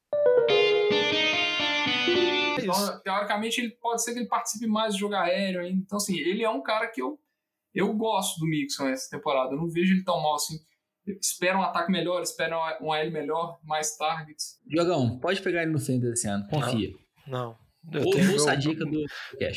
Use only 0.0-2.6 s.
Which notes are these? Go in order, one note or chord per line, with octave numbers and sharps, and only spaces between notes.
D5
B4
A#4
F4 G#4
D4
D#4
F4
D4
B3
F4
D4 F#4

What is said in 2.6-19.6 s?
Então, teoricamente, ele pode ser que ele participe mais de jogo aéreo. Então, assim, ele é um cara que eu, eu gosto do Mixon essa temporada. Eu não vejo ele tão mal assim. Espera um ataque melhor, espera um AL melhor, mais targets. Jogão, pode pegar ele no Fender esse ano, confia. Não. não. Eu a dica do